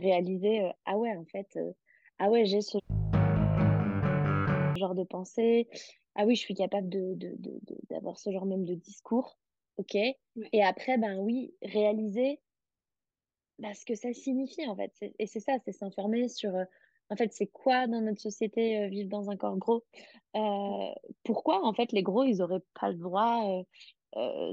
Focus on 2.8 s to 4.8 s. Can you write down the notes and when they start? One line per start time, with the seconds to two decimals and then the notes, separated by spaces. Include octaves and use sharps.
2.90 G#1
3.13 G#2 D#3 F#3
3.36 G#1
3.57 G#2 D#3 F#3
3.79 G2
4.02 D3 F#3
4.24 G2
4.47 D3 F#3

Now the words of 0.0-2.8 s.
réaliser euh, ah ouais, en fait, ah ouais, j'ai ce